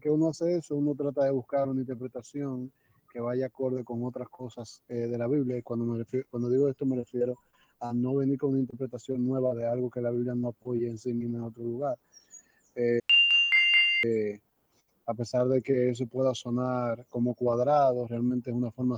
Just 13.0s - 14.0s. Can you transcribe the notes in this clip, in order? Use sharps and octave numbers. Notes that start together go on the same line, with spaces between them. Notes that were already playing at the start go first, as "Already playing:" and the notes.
F7
F7
C7
C7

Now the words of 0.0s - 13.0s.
que uno hace eso, uno trata de buscar una interpretación que vaya acorde con otras cosas eh, de la Biblia. Cuando, me cuando digo esto me refiero a no venir con una interpretación nueva de algo que la Biblia no apoya en sí misma en otro lugar.